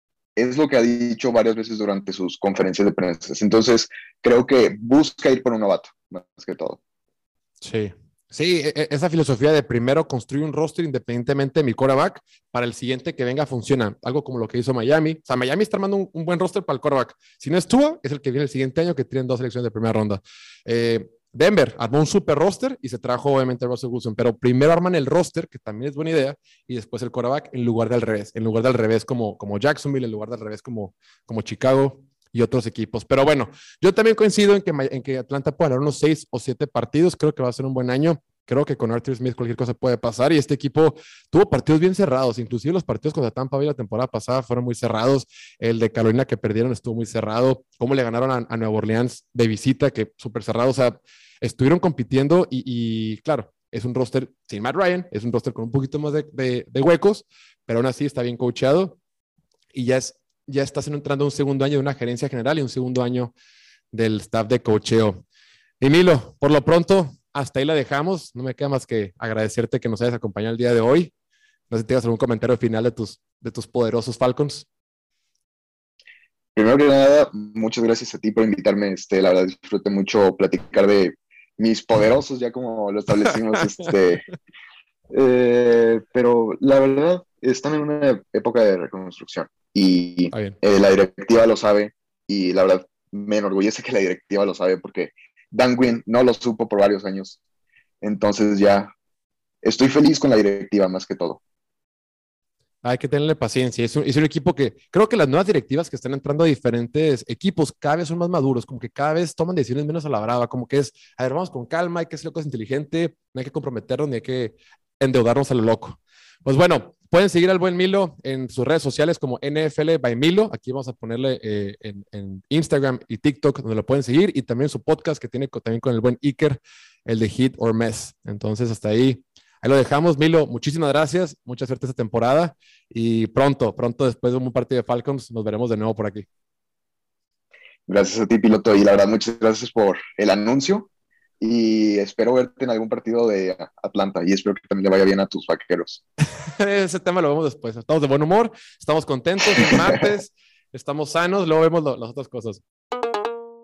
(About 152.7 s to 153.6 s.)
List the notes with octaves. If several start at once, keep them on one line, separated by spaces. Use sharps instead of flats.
B3
A#3
G#3
A#3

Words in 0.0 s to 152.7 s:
Es lo que ha dicho varias veces durante sus conferencias de prensa. Entonces, creo que busca ir por un novato. Más que todo. Sí, Sí, e, e, esa filosofía de primero construir un roster independientemente de mi quarterback para el siguiente que venga funciona. Algo como lo que hizo Miami. O sea, Miami está armando un, buen roster para el quarterback. Si no es Tua, es el que viene el siguiente año que tienen dos selecciones de primera ronda. Eh, Denver armó un super roster y se trajo obviamente a Russell Wilson, pero primero arman el roster, que también es buena idea, y después el quarterback en lugar del revés, en lugar del revés como, como Jacksonville, en lugar del revés como, como Chicago y otros equipos. Pero bueno, yo también coincido en que, en que Atlanta puede ganar unos seis o siete partidos. Creo que va a ser un buen año. Creo que con Arthur Smith cualquier cosa puede pasar y este equipo tuvo partidos bien cerrados, inclusive los partidos contra Tampa Bay la temporada pasada fueron muy cerrados, el de Carolina que perdieron estuvo muy cerrado, cómo le ganaron a, Nueva Orleans de visita, que súper cerrado, o sea, estuvieron compitiendo y, claro, es un roster sin Matt Ryan, es un roster con un poquito más de, huecos, pero aún así está bien coachado y ya es ya estás entrando un segundo año de una gerencia general y un segundo año del staff de cocheo. Emilio, por lo pronto, hasta ahí la dejamos. No me queda más que agradecerte que nos hayas acompañado el día de hoy. No sé si tienes algún comentario final de tus, de tus poderosos Falcons. Primero que nada, muchas gracias a ti por invitarme. Este, la verdad, disfruté mucho platicar de mis poderosos, ya como lo establecimos. este, eh, pero la verdad, están en una época de reconstrucción y eh, la directiva lo sabe y la verdad me enorgullece que la directiva lo sabe porque Dan Quinn no lo supo por varios años. Entonces ya estoy feliz con la directiva más que todo. Hay que tenerle paciencia. Es un, es un, equipo que creo que las nuevas directivas que están entrando a diferentes equipos cada vez son más maduros, como que cada vez toman decisiones menos a la brava, como que es, a ver, vamos con calma, hay que hacer cosas inteligente, no hay que comprometernos ni hay que endeudarnos a lo loco. Pues bueno, pueden seguir al buen Milo en sus redes sociales como NFL by Milo. Aquí vamos a ponerle eh, en, Instagram y TikTok donde lo pueden seguir y también su podcast que tiene también con el buen Iker, el de Hit or Mess. Entonces, hasta ahí. Ahí lo dejamos, Milo. Muchísimas gracias. Mucha suerte esta temporada y pronto, pronto después de un partido de Falcons, nos veremos de nuevo por aquí. Gracias a ti, piloto. Y la verdad, muchas gracias por el anuncio y espero verte en algún partido de Atlanta y espero que también le vaya bien a tus vaqueros. Ese tema lo vemos después. Estamos de buen humor, estamos contentos, es martes, estamos sanos, luego vemos las otras cosas.